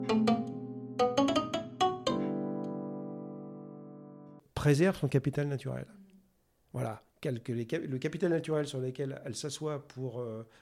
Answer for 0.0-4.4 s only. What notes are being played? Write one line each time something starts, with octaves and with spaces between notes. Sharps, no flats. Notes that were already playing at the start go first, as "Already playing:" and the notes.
Already playing: B2 G#3 C4
A3
A#3
B3
C#4
E4
D#4
E4
F#4
D3 G3 B3 E4 C5